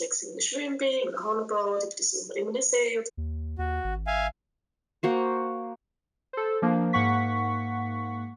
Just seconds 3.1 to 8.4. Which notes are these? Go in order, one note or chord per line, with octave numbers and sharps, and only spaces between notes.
D#2
D#2 F#4
G#1
E5 F5 G#5
A#3 F#4 C5
A4 C5
F3 A#3 D4
G#2 A#3 F#5 C#6 B6